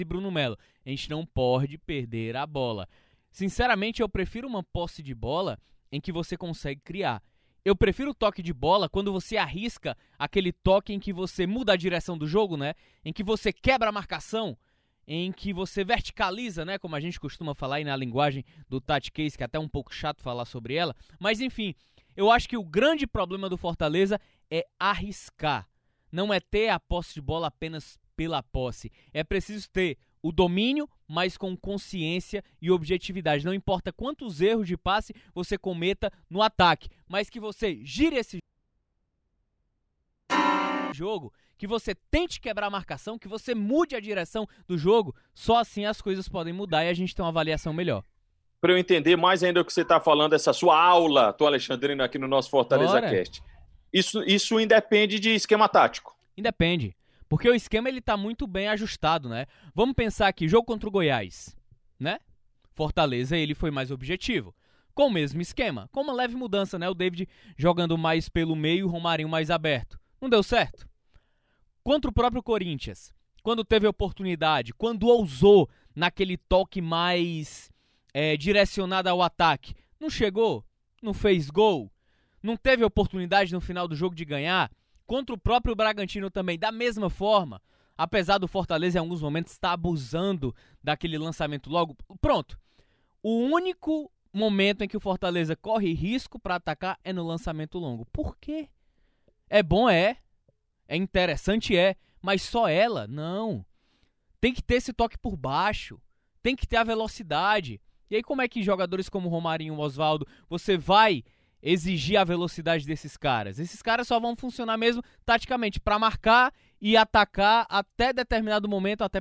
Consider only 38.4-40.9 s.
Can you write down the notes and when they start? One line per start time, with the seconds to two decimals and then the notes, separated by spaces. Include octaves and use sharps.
40.30 F#3 G3 C4 D4 D#4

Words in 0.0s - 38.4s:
e Bruno Melo. A gente não pode perder a bola. Sinceramente, eu prefiro uma posse de bola em que você consegue criar. Eu prefiro o toque de bola quando você arrisca aquele toque em que você muda a direção do jogo, né? Em que você quebra a marcação, em que você verticaliza, né? Como a gente costuma falar aí na linguagem do Tati Case, que é até um pouco chato falar sobre ela. Mas enfim, eu acho que o grande problema do Fortaleza é arriscar. Não é ter a posse de bola apenas pela posse. É preciso ter o domínio, mas com consciência e objetividade. Não importa quantos erros de passe você cometa no ataque, mas que você gire esse